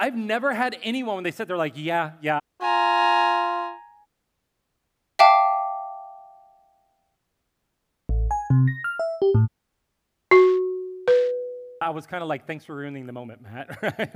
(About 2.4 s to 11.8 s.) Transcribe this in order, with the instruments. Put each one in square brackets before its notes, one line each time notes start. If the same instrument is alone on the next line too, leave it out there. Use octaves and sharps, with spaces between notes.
[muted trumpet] F4 [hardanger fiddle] G#5 A#5
[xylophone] E5 F5 G5 A5 D6
[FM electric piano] A1
G#5
C3
A#6
F6
E5
G4
A2
[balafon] F#4
B4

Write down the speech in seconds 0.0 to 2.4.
I've never had anyone when they said they're like, yeah, yeah.